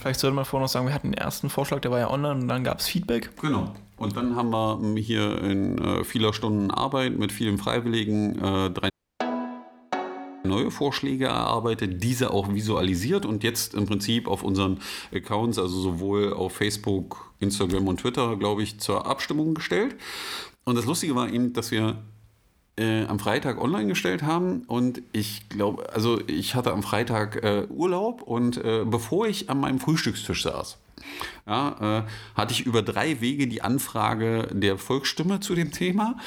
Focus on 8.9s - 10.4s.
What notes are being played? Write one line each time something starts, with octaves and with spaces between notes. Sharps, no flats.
B3 E4
C#4 F#4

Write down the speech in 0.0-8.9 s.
Vielleicht sollte man vorher noch sagen, wir hatten den ersten Vorschlag, der war ja online und dann gab es Feedback. Genau. Und dann haben wir hier in äh, vieler Stunden Arbeit mit vielen Freiwilligen äh, drei